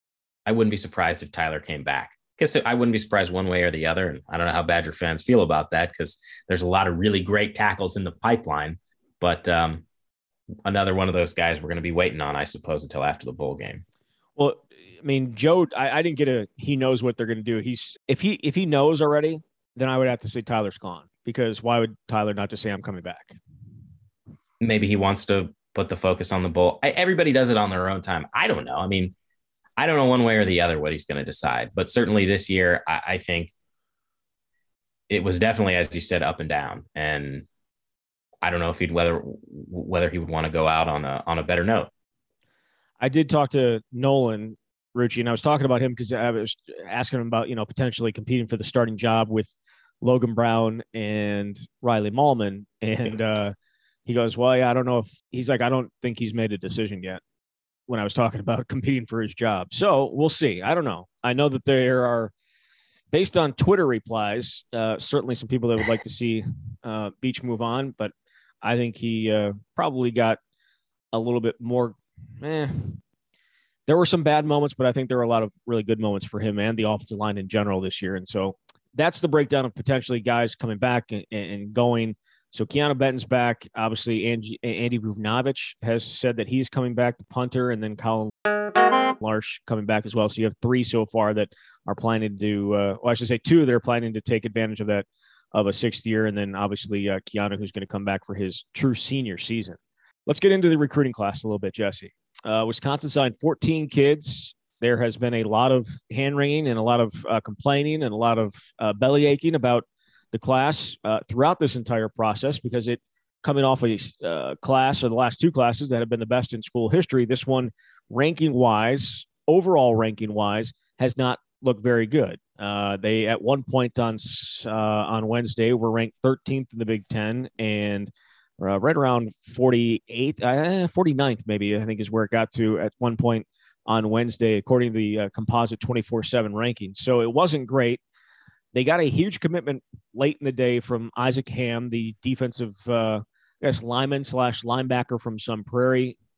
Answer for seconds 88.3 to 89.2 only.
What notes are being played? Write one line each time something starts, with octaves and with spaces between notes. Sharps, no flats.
G#3
G#3 A#3 F#4
C4 C6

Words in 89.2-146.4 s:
Larsh coming back as well. So you have three so far that are planning to, uh, well, I should say two that are planning to take advantage of that of a sixth year, and then obviously uh, Keanu, who's going to come back for his true senior season. Let's get into the recruiting class a little bit, Jesse. Uh, Wisconsin signed 14 kids there has been a lot of hand wringing and a lot of uh, complaining and a lot of uh, belly aching about the class uh, throughout this entire process because it coming off a uh, class or the last two classes that have been the best in school history. This one, ranking wise, overall ranking wise, has not looked very good. Uh, they at one point on uh, on Wednesday were ranked 13th in the Big Ten and. right around 48th, 49th, maybe I think is where it got to at one point on Wednesday, according to the uh, composite 24 7 ranking. So it wasn't great. They got a huge commitment late in the day from Isaac Hamm, the defensive, uh, Guess, lineman slash linebacker from Sun Prairie,